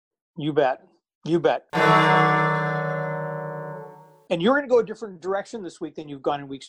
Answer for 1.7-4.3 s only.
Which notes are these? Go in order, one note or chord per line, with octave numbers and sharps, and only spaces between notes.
D3 D#3 F#3